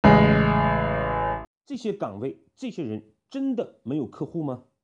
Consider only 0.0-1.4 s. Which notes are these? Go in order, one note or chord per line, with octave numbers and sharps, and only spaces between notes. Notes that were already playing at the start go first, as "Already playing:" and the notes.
A1 C#3 G#3